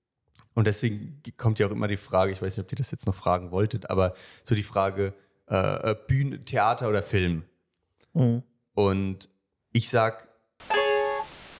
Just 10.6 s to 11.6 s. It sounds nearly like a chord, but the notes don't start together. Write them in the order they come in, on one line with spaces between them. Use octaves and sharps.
A5 G#4 C#5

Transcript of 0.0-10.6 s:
Und deswegen kommt ja auch immer die Frage, ich weiß nicht, ob ihr das jetzt noch fragen wolltet, aber so die Frage, äh, äh, Bühne, Theater oder Film. Mhm. Und ich sag